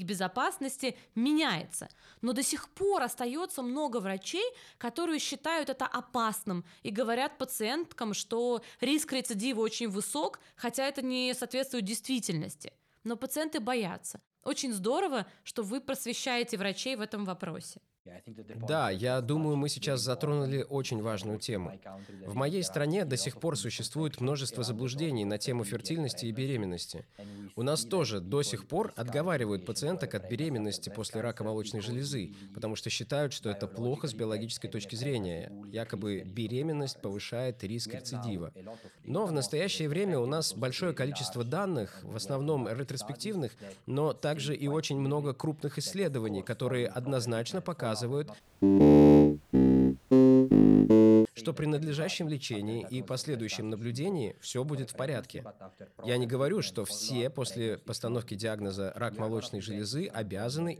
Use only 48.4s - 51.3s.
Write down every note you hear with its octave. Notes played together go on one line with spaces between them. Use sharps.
G2
D2
C2
C3
G#1
A2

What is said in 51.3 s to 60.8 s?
что при надлежащем лечении и последующем наблюдении все будет в порядке. Я не говорю, что все после постановки диагноза рак молочной железы обязаны